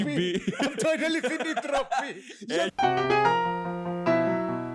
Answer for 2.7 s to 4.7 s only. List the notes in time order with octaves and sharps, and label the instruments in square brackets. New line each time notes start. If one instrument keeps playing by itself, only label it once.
[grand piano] G5
C3 F#4 F#5
G4 G5
C3
G#4 G#5
F3 A#4 A#5
F3
F3
F3
B2 E4 E5
F#3
B2